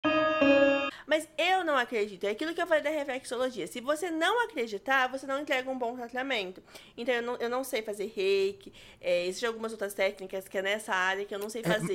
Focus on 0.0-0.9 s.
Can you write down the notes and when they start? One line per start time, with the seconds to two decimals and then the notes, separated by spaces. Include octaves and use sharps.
0.04 D#4 D#6 G#6 D#7 G7
0.40 C#4 D#6 G#6 D#7 G7